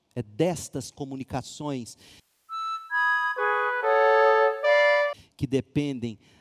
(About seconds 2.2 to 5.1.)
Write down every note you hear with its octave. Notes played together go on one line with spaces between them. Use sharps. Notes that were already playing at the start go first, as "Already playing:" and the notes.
E6
B5 D#6 G#6
G#4 B4 C#6
A4 C#5 F#5 D#6
D5 F5 B5